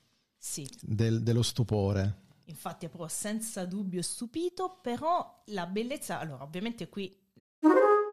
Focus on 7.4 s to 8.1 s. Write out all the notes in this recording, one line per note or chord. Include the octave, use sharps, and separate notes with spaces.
D#4
F#4
C5
G#4